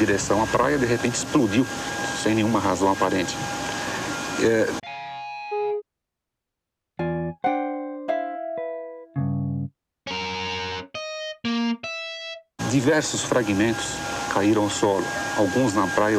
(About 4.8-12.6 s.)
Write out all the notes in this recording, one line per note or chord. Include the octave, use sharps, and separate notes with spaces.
F5 G#5
G#4
E2 F4 D5 G#5
D4 C5 F#5 G5
E4 E5 F5
B4
G2 A#2 C#3
C#4 A#4
D#5
A#3
E5